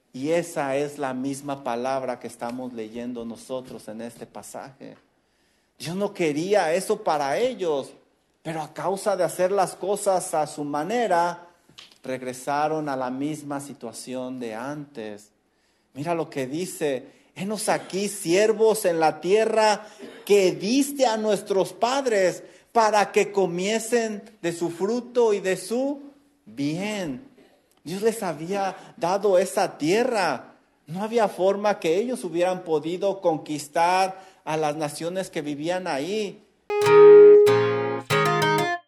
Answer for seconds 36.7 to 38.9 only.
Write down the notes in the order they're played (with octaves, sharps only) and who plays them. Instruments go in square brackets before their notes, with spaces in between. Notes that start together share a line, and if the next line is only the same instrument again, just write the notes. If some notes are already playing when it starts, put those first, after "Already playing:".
Already playing: [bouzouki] G#4
D#3 G#3 C#4
A#2 F3 C#4
D#3 G#3 C#4
F4
D#4
F4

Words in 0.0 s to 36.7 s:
Y esa es la misma palabra que estamos leyendo nosotros en este pasaje. Dios no quería eso para ellos, pero a causa de hacer las cosas a su manera, regresaron a la misma situación de antes. Mira lo que dice, henos aquí siervos en la tierra que diste a nuestros padres para que comiesen de su fruto y de su bien. Dios les había dado esa tierra. No había forma que ellos hubieran podido conquistar a las naciones que vivían ahí.